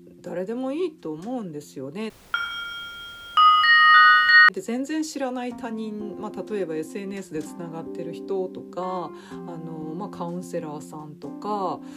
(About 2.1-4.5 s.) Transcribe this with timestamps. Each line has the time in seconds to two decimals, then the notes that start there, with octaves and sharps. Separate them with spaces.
2.34 F6
3.37 D#6
3.64 A#6
3.94 F#6
4.29 A#6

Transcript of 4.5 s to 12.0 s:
で全然知らない他人、まあ、例えば SNS でつながってる人とかあの、まあ、カウンセラーさんとか